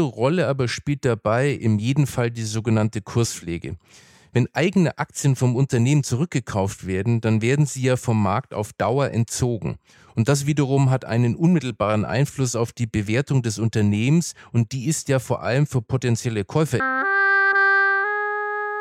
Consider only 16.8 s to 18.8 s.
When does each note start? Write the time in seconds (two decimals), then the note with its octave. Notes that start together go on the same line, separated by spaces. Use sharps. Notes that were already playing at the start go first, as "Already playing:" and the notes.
Already playing: C4
17.02 G4
17.53 G4
18.04 G#4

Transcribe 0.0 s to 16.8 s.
Rolle aber spielt dabei im jeden Fall die sogenannte Kurspflege. Wenn eigene Aktien vom Unternehmen zurückgekauft werden, dann werden sie ja vom Markt auf Dauer entzogen. Und das wiederum hat einen unmittelbaren Einfluss auf die Bewertung des Unternehmens und die ist ja vor allem für potenzielle Käufer